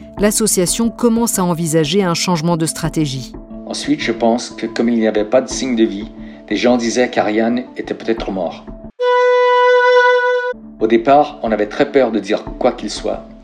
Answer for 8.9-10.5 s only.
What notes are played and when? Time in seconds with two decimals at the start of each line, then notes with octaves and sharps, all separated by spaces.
8.99 B4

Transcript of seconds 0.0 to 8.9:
l'association commence à envisager un changement de stratégie. Ensuite, je pense que comme il n'y avait pas de signe de vie, les gens disaient qu'Ariane était peut-être mort.